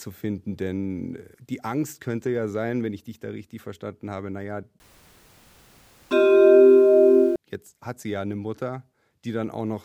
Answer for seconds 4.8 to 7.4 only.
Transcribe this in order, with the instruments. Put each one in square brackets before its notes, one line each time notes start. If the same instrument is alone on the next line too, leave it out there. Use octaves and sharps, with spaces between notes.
[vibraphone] C4 F4 G4 D#5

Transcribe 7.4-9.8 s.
Jetzt hat sie ja eine Mutter, die dann auch noch